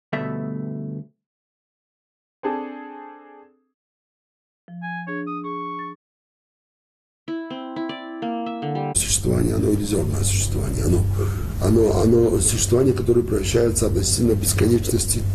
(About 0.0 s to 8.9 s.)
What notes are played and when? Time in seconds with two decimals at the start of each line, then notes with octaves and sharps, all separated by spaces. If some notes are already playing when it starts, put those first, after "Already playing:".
0.13 D2 G2 B2 A3 E5
2.43 C4 D4 G#4 A4
4.68 F3
4.83 G#5
5.07 D4 G#4 C#5
5.27 D#6
5.44 G#4 C#6
5.79 A6
7.28 E4
7.50 C4
7.76 E4
7.89 D5
8.22 A#3
8.46 E5
8.62 D3
8.75 G3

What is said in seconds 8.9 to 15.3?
существование, оно иллюзорное существование, оно, оно, оно существование, которое превращается относительно бесконечности